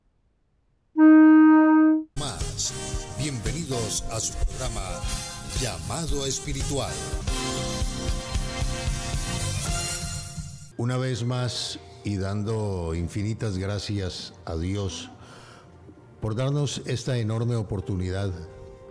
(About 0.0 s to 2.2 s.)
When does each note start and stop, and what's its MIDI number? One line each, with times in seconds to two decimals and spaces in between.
0.98 1.97 63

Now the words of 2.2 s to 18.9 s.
más. Bienvenidos a su programa Llamado Espiritual. Una vez más y dando infinitas gracias a Dios por darnos esta enorme oportunidad,